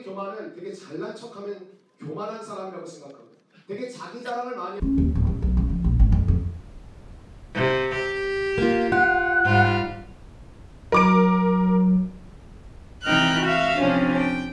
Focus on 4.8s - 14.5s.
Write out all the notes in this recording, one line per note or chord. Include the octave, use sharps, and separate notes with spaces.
C#4
D#2
D1
C#3
B1
C#3
F3
A#1
G#1
F2
F2
C3
G4
A#3 F4
F4 F#5
G#2 G3 F4
F#3 A#4 D6 D7
C3 E3 D#4 G5 F6 F#6
F#4 E5 F5
C3 F3 C#4 D4
G5